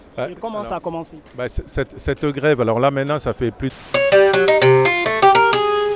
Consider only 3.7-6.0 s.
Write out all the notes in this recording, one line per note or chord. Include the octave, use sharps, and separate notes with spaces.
C#5
G3
F#3
D#4
C3
F4
A3
G4
A#4
G#4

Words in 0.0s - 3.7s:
bah, Et comment ça a commencé bah, cette, grève, alors là maintenant, ça fait plus